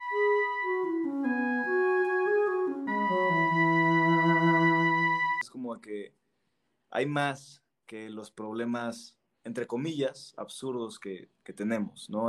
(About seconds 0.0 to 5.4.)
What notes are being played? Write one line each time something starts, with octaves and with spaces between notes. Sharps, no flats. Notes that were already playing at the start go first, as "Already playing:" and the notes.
Already playing: B5
G#4
F#4
E4
C#4
B3 G#5
F#4
F#4
G#4
F#4
C#4
G#3 B5
F#3
E3
E3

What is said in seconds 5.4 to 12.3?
Es como que hay más que los problemas, entre comillas, absurdos que, que tenemos, ¿no?